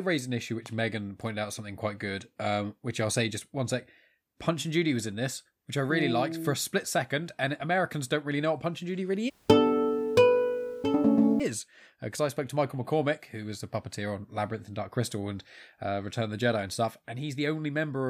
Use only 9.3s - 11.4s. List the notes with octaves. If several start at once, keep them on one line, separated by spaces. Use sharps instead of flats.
B3 D4 A4
B4
C#4 A4
D4
A3 C#4
A3 C#4